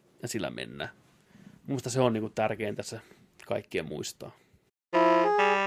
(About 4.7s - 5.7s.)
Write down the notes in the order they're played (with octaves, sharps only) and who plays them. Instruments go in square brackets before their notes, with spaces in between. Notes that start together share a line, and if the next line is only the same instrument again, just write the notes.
[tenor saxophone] F3 [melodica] E4
[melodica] G#4
[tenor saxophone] G3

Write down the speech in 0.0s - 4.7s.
ja sillä mennään. Muista se on niin kuin tärkein tässä kaikkien muistaa.